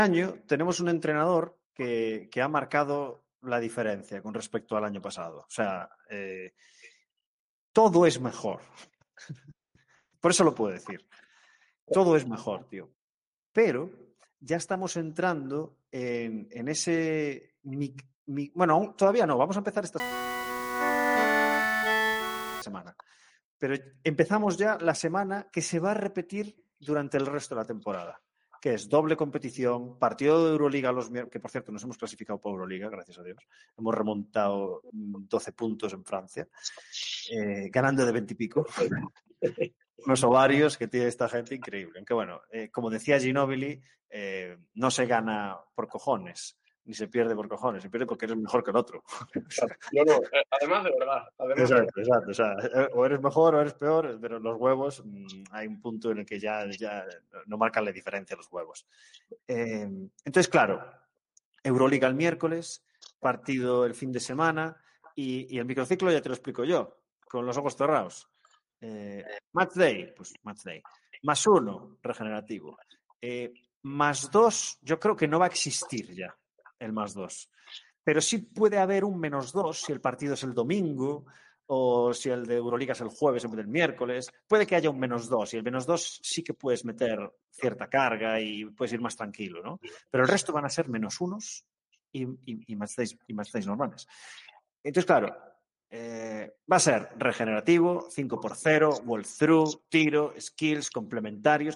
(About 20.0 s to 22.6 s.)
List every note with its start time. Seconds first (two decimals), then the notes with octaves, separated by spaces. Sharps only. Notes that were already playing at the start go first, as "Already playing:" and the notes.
Already playing: B3 B5
20.11 F#4
20.46 B3
20.80 D4
21.15 A3 F#5
21.50 A4
21.85 A3 E5
22.21 F#4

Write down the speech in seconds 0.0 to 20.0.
año tenemos un entrenador que, ha marcado la diferencia con respecto al año pasado. O sea, eh, todo es mejor. Por eso lo puedo decir. Todo es mejor, tío. Pero ya estamos entrando en, ese... bueno, todavía no, vamos a empezar esta